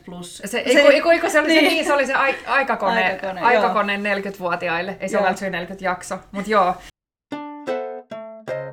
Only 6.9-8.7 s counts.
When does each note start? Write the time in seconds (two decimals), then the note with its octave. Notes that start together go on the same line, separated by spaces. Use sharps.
7.32 D4
7.67 B3 A4 C5 E5 F#5
8.11 A3
8.48 C#2 C5 D#5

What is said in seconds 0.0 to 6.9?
plus. Se, ei, kun, ei, kun, ei, kun se, oli se, Niin. niin, se oli se ai, aikakone, Aikakone, aikakone 40-vuotiaille, ei se Joo. ole välttämättä 40 jakso, mutta joo,